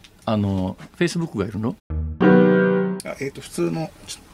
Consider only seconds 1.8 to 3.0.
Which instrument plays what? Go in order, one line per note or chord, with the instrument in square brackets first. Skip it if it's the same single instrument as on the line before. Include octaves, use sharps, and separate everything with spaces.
[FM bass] D#2
[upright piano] C3 D#3 B3 [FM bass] F#3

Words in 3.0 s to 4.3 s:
あ、えーと普通の